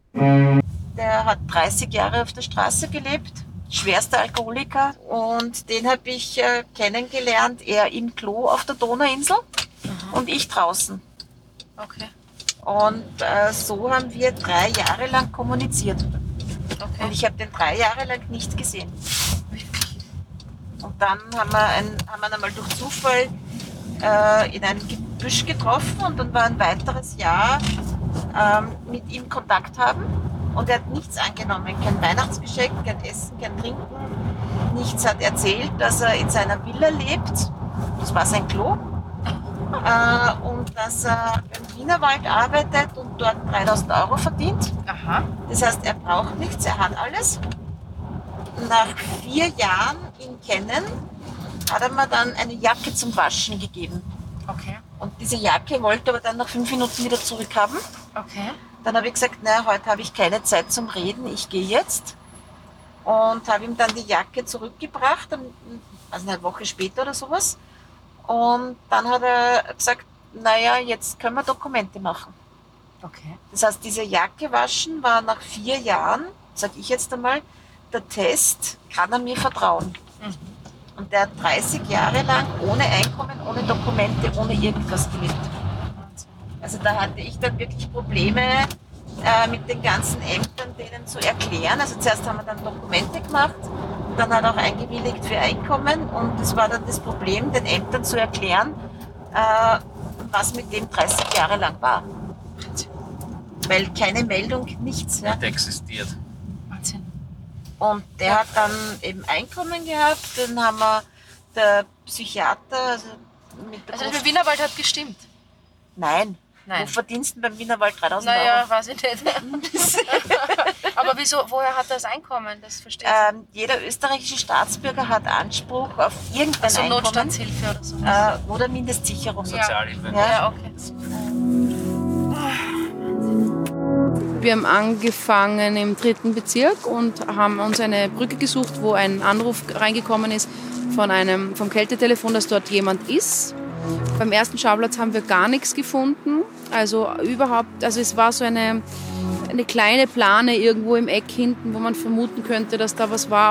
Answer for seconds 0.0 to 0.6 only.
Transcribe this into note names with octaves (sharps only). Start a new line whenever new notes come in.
C#3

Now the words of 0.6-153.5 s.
Der hat 30 Jahre auf der Straße gelebt, schwerster Alkoholiker. Und den habe ich äh, kennengelernt, er im Klo auf der Donauinsel und ich draußen. Okay. Und äh, so haben wir drei Jahre lang kommuniziert. Und Okay. ich habe den drei Jahre lang nicht gesehen. Und dann haben wir, ein, haben wir einmal durch Zufall äh, in einem Gebüsch getroffen und dann war ein weiteres Jahr ähm, mit ihm Kontakt haben. Und er hat nichts angenommen, kein Weihnachtsgeschenk, kein Essen, kein Trinken, nichts. Hat erzählt, dass er in seiner Villa lebt. Das war sein Klo. Äh, und dass er im Wienerwald arbeitet und dort 3000 Euro verdient. Aha. Das heißt, er braucht nichts, er hat alles. Nach vier Jahren ihn kennen, hat er mir dann eine Jacke zum Waschen gegeben. Okay. Und diese Jacke wollte er aber dann nach fünf Minuten wieder zurückhaben. Okay. Dann habe ich gesagt, na, heute habe ich keine Zeit zum Reden, ich gehe jetzt. Und habe ihm dann die Jacke zurückgebracht, also eine Woche später oder sowas. Und dann hat er gesagt, naja, jetzt können wir Dokumente machen. Okay. Das heißt, diese Jacke waschen war nach vier Jahren, sage ich jetzt einmal, der Test, kann er mir vertrauen. Mhm. Und der hat 30 Jahre lang ohne Einkommen, ohne Dokumente, ohne irgendwas gelebt. Also da hatte ich dann wirklich Probleme äh, mit den ganzen Ämtern, denen zu erklären. Also zuerst haben wir dann Dokumente gemacht, dann hat er auch eingewilligt für Einkommen und es war dann das Problem, den Ämtern zu erklären, äh, was mit dem 30 Jahre lang war. Weil keine Meldung, nichts. Ja. Nicht existiert. Wahnsinn. Und der hat dann eben Einkommen gehabt, dann haben wir der Psychiater, also mit der Also der Wienerwald hat gestimmt. Nein. Nein. Wo verdienst du beim Wienerwald 3000 Naja, Euro? weiß ich nicht. Aber wieso, woher hat er das Einkommen? Das verstehe ich. Ähm, jeder österreichische Staatsbürger hat Anspruch auf irgendein also Einkommen Notstandshilfe oder so. äh, oder Mindestsicherung. Sozialhilfe. Ja. ja, okay. Wir haben angefangen im dritten Bezirk und haben uns eine Brücke gesucht, wo ein Anruf reingekommen ist von einem, vom Kältetelefon, dass dort jemand ist. Beim ersten Schauplatz haben wir gar nichts gefunden. Also überhaupt, also es war so eine, eine kleine Plane irgendwo im Eck hinten, wo man vermuten könnte, dass da was war,